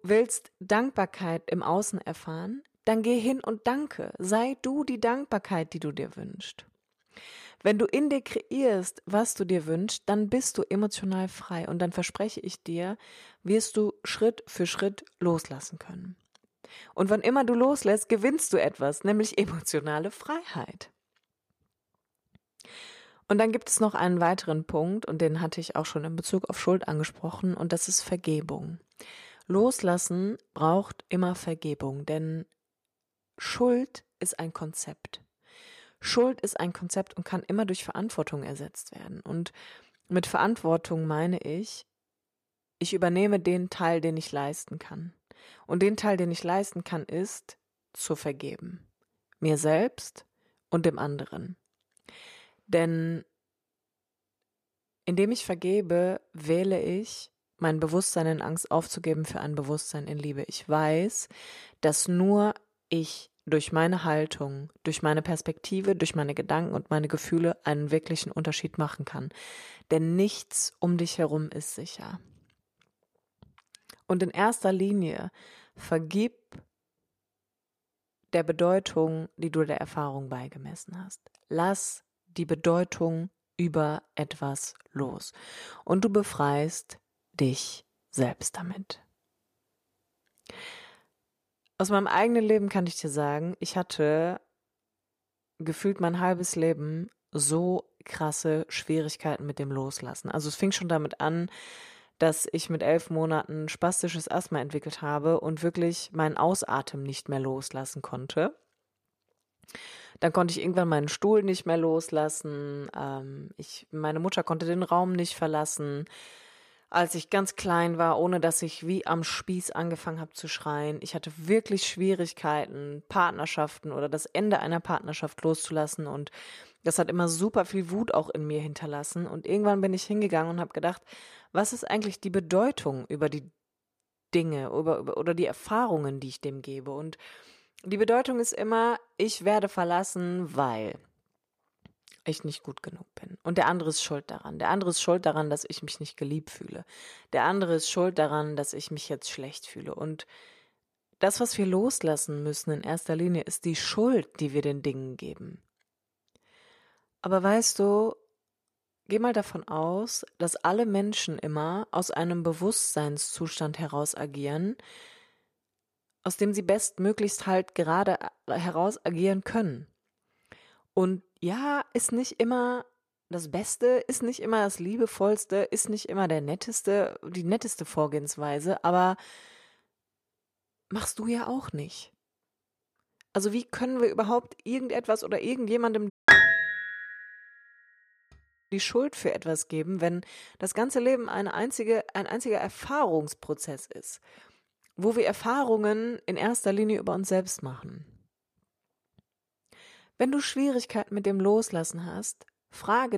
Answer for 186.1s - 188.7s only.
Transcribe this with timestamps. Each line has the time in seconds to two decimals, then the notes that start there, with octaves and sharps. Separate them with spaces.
186.28 G#6 A#6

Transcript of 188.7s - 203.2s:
die Schuld für etwas geben, wenn das ganze Leben eine einzige, ein einziger Erfahrungsprozess ist, wo wir Erfahrungen in erster Linie über uns selbst machen? Wenn du Schwierigkeiten mit dem Loslassen hast, Frage